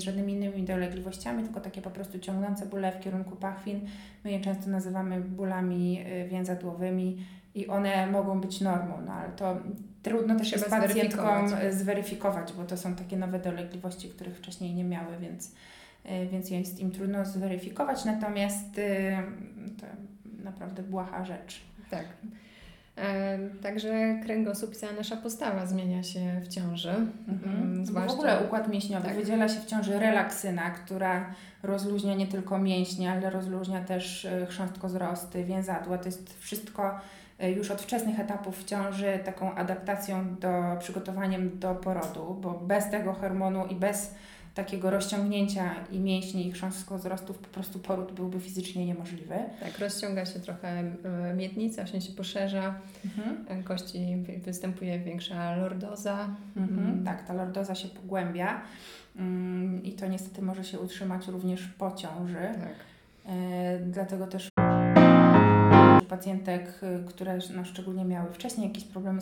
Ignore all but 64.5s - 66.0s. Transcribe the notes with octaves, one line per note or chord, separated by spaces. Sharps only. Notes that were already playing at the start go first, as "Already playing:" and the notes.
A#1
A#2 F3 C4 D#4
G#2
D#3 G3 C4 F4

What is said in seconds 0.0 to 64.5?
żadnymi innymi dolegliwościami, tylko takie po prostu ciągnące bóle w kierunku pachwin. My je często nazywamy bólami e, więzadłowymi i one mogą być normą, no ale to trudno też jest pacjentkom zweryfikować. zweryfikować, bo to są takie nowe dolegliwości, których wcześniej nie miały, więc, więc jest im trudno zweryfikować, natomiast e, to naprawdę błaha rzecz. Tak. E, także kręgosłup cała nasza postawa zmienia się w ciąży. Mhm. Mm, zwłaszcza... W ogóle układ mięśniowy. Tak. Wydziela się w ciąży relaksyna, która rozluźnia nie tylko mięśnie, ale rozluźnia też e, chrząstkozrosty, więzadła. To jest wszystko e, już od wczesnych etapów w ciąży taką adaptacją do, przygotowaniem do porodu, bo bez tego hormonu i bez takiego rozciągnięcia i mięśni i chrząstkozrostów po prostu poród byłby fizycznie niemożliwy. Tak, rozciąga się trochę e, miednica, się poszerza, mhm. E, kości występuje większa lordoza. Mhm. Mhm. Tak, ta lordoza się pogłębia mm, i to niestety może się utrzymać również po ciąży. Tak. E, dlatego też